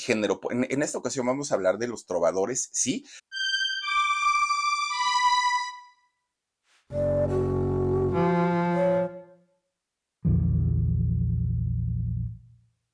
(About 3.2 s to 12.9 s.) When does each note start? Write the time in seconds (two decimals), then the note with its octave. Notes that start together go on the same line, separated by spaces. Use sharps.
3.30 G6
3.80 D6
4.88 B5
6.92 F#1 D5
7.29 F#4
8.14 F3
8.74 C#5
10.25 A#1 E2 D3 F3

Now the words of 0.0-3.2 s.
género, en, esta ocasión vamos a hablar de los trovadores, sí,